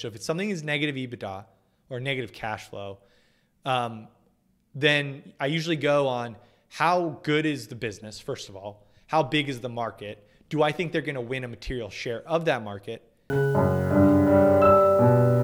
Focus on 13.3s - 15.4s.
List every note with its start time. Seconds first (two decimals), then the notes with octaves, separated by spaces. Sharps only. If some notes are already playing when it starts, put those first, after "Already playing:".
Already playing: C#3 F#6
13.55 F#2
13.91 G2
14.27 G3
14.62 G3 E6
14.99 B2